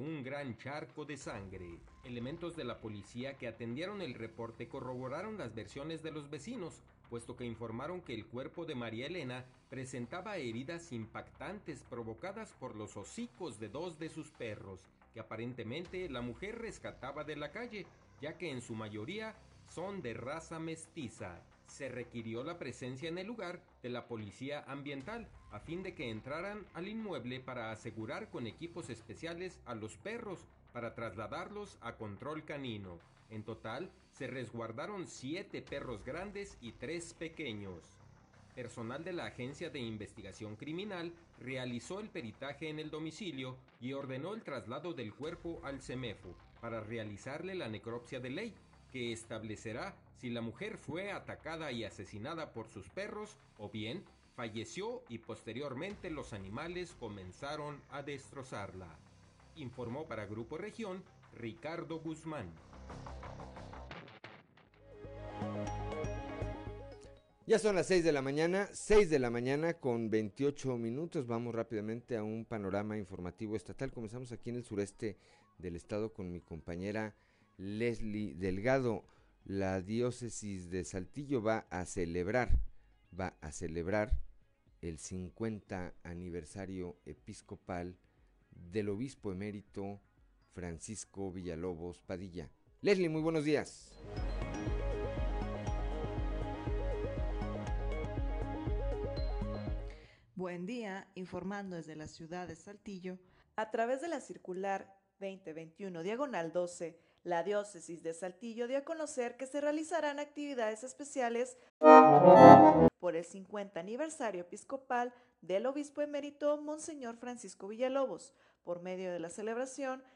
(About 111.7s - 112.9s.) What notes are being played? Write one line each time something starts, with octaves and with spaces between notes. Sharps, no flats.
C4 D#4 A#4 D#5
D3
F3 F#3
G#2 C#3 F3 C4 E5 A5
D#4
E2 E3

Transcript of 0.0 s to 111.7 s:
un gran charco de sangre. Elementos de la policía que atendieron el reporte corroboraron las versiones de los vecinos, puesto que informaron que el cuerpo de María Elena presentaba heridas impactantes provocadas por los hocicos de dos de sus perros, que aparentemente la mujer rescataba de la calle, ya que en su mayoría son de raza mestiza se requirió la presencia en el lugar de la policía ambiental a fin de que entraran al inmueble para asegurar con equipos especiales a los perros para trasladarlos a control canino. En total, se resguardaron siete perros grandes y tres pequeños. Personal de la Agencia de Investigación Criminal realizó el peritaje en el domicilio y ordenó el traslado del cuerpo al CEMEFO para realizarle la necropsia de ley que establecerá si la mujer fue atacada y asesinada por sus perros o bien falleció y posteriormente los animales comenzaron a destrozarla. Informó para Grupo Región Ricardo Guzmán. Ya son las 6 de la mañana, 6 de la mañana con 28 minutos. Vamos rápidamente a un panorama informativo estatal. Comenzamos aquí en el sureste del estado con mi compañera Leslie Delgado, la diócesis de Saltillo va a celebrar, va a celebrar el 50 aniversario episcopal del obispo emérito Francisco Villalobos Padilla. Leslie, muy buenos días. Buen día, informando desde la ciudad de Saltillo, a través de la circular 2021 diagonal 12 la diócesis de Saltillo dio a conocer que se realizarán actividades especiales